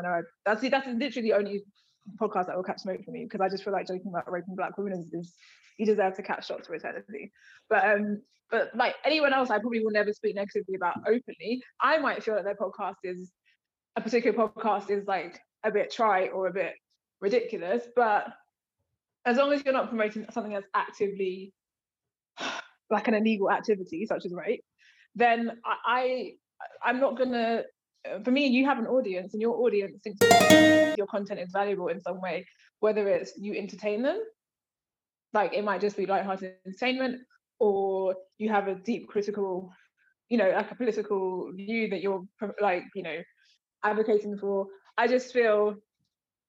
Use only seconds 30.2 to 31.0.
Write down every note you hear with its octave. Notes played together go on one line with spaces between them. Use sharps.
A#4
F5
D#5
D#4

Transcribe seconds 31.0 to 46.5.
your content is valuable in some way, whether it's you entertain them, like it might just be lighthearted entertainment, or you have a deep critical, you know, like a political view that you're like, you know, advocating for. I just feel,